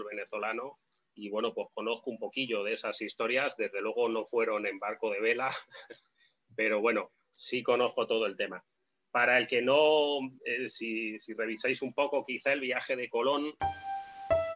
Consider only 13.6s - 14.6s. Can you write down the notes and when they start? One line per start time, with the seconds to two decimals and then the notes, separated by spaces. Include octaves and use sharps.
13.61 G5
14.30 E5